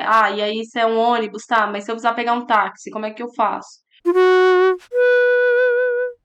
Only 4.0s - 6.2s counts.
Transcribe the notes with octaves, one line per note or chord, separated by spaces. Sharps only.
F4
F#4
B4